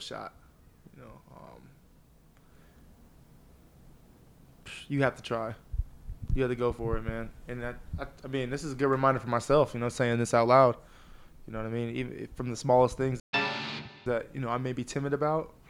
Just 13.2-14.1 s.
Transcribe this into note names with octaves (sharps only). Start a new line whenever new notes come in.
D2 A#2 C#3 G3 A5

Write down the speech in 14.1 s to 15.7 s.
that you know I may be timid about,